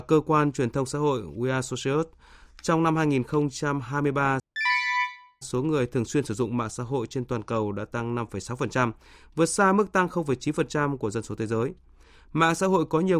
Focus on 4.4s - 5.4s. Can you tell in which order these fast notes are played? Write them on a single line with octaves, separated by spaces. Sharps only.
A6 D7 B5 C#7 B6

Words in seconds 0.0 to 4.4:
cơ quan truyền thông xã hội We Associates, trong năm 2023,